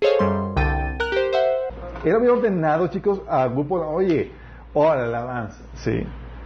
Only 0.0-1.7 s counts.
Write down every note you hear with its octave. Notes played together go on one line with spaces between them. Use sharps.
G#4 A4 C5 C#5 D#5 F5
F#2 G3 C6
C2 D3 G5 A6 D#7
A#4 A#5 F#6
G4 C5
C5 E5 F#5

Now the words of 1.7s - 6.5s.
Él había ordenado, chicos, al grupo, oye, ora la alabanza, sí.